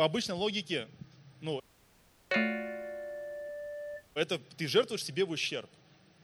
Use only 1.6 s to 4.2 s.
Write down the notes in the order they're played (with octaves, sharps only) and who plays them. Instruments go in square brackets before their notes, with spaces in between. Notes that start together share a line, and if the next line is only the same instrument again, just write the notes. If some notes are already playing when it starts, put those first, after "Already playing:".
[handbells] A3 C#5 [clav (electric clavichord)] F4 F#4 [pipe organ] D5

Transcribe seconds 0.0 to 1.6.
обычной логике, ну,